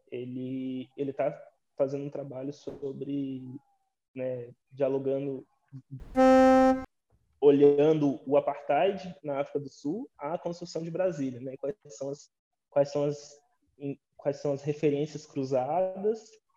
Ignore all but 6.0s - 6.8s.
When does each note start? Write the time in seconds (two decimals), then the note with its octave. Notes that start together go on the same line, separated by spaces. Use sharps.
6.17 C4